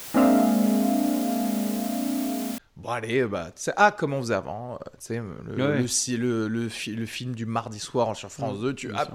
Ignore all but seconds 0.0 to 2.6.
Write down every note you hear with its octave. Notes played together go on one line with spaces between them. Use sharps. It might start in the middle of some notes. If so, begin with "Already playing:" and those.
G#3 A#3 C4 D4 E5 F5